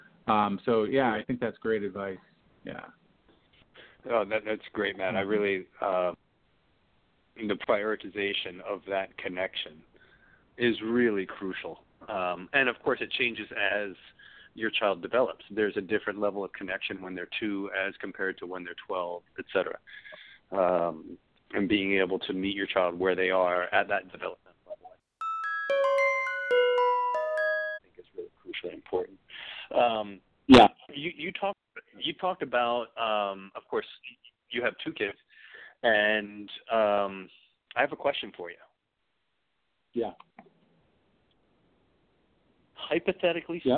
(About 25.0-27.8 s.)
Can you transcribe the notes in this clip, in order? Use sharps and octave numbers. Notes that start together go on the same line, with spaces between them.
E6
G#6
C#5
C6
C7
F#6
B4
B5
D#5
G#6